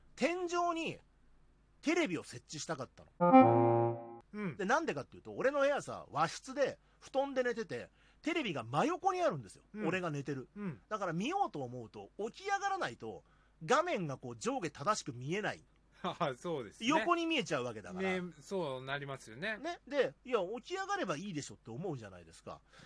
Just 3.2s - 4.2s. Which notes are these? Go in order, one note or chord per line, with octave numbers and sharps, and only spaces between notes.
F3
C4
A#2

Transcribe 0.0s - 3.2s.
天井にテレビを設置したかったの。